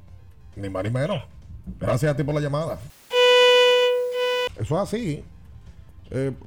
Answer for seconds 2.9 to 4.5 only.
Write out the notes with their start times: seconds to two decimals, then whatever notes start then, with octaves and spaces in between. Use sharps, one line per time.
3.13 B4
4.15 B4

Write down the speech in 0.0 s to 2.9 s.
Ni más ni menos. Gracias a ti por la llamada.